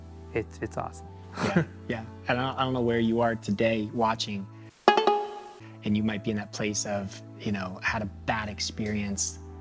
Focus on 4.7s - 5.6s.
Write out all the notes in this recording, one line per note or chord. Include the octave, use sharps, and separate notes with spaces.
G#4
A4
G#4